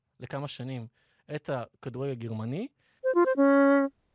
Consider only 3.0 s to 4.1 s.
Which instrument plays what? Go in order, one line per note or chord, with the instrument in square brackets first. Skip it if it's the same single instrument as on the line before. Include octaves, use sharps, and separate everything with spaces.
[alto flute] C5
F4
C5
C#4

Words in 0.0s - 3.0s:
לכמה שנים את הכדורגל הגרמני,